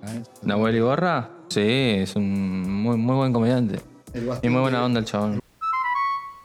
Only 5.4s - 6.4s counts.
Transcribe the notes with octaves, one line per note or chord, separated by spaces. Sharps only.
E6
C6
B5
C#6